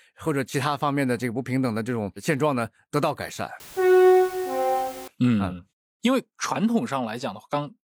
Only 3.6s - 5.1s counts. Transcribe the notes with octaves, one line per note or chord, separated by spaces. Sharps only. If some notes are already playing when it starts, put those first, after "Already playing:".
F#4
C4